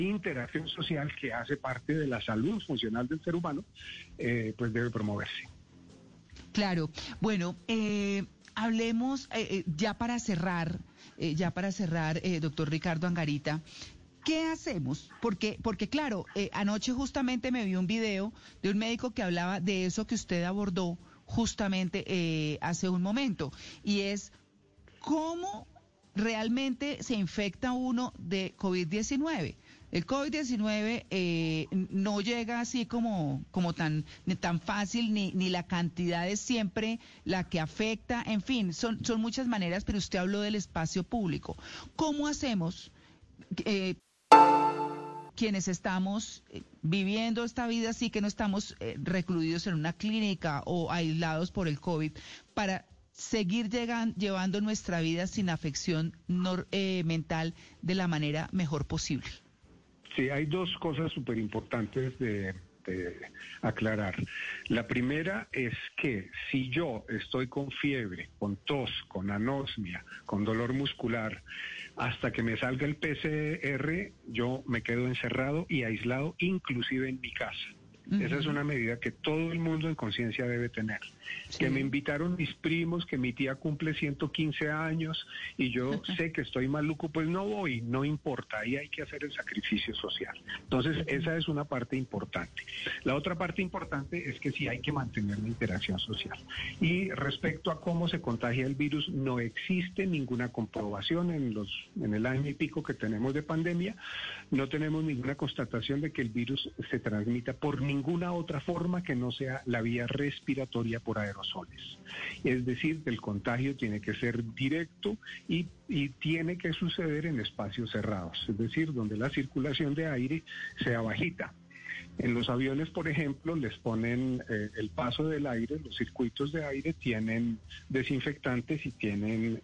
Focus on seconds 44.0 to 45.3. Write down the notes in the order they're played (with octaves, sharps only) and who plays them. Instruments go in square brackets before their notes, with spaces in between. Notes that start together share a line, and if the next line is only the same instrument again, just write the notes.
[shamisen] D3 F3 A5